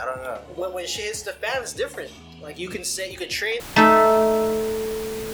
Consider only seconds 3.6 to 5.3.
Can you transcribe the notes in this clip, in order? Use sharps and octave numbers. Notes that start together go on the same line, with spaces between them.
A3 D#4 A4 E5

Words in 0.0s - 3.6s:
don't know. When, when shit hits the fan, it's different. Like you can say you can train